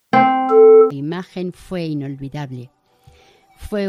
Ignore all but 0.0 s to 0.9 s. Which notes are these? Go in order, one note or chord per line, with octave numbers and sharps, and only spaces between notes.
C4
A4